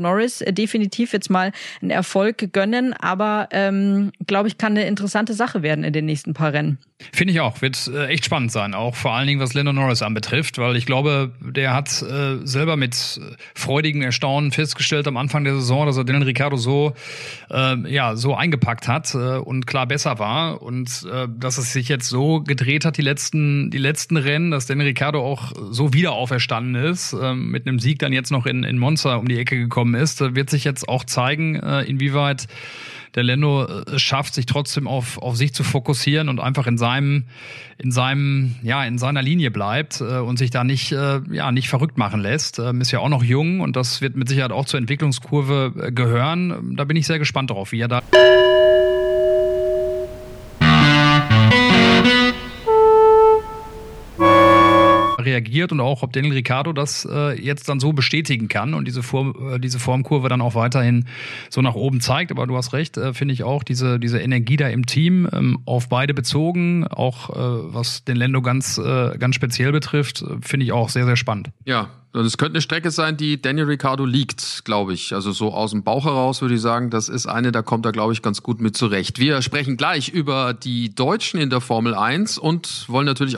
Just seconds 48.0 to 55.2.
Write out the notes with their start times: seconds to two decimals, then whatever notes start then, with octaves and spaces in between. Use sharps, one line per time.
48.13 F#4 D#5
50.61 D#2
50.81 D3
51.30 A2
51.51 B3 B4
51.70 F#3 A#3
52.04 B3
52.68 A4
54.20 G#2 F#3 E4 C#5 D5 C#6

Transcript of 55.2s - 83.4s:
reagiert und auch, ob Daniel Ricciardo das jetzt dann so bestätigen kann und diese, Form, diese Formkurve dann auch weiterhin so nach oben zeigt. Aber du hast recht, finde ich auch, diese, diese Energie da im Team ähm, auf beide bezogen, auch was den Lendo ganz, ganz speziell betrifft, finde ich auch sehr, sehr spannend. Ja, und es könnte eine Strecke sein, die Daniel Ricciardo liegt, glaube ich. Also so aus dem Bauch heraus würde ich sagen, das ist eine, da kommt er, glaube ich, ganz gut mit zurecht. Wir sprechen gleich über die Deutschen in der Formel 1 und wollen natürlich